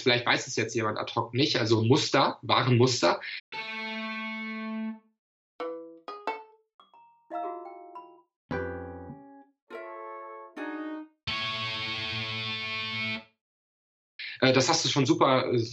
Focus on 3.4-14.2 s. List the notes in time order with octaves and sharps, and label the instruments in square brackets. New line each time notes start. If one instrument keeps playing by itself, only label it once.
[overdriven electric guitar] A3 A4
[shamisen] E3
G#4
A4
[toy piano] D6
A#5
E4 D#5 F5 A#5 E6
F4 F#4 G#4 A#4
G5
B5
[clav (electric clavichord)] F2 B4 G5 [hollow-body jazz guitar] C#4 G4
[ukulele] F4 A#4 E5 [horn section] A4 C#5
[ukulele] D4 F#4 G#4 [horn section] D#4
[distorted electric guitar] A3 C#5